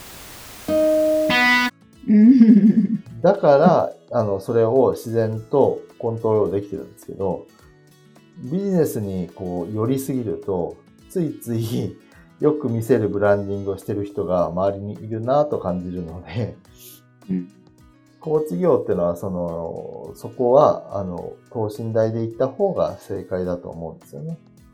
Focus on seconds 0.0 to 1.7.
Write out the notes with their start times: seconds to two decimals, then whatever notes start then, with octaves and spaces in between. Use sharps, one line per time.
0.68 D#4
1.30 B3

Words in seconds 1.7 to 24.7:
うん。だから、あの、それを自然とコントロールできてるんですけど、ビジネスにこう寄りすぎると、ついついよく見せるブランディングをしてる人が周りにいるなと感じるので、うん高知業っていうのは、その、そこは、あの、等身大で行った方が正解だと思うんですよね。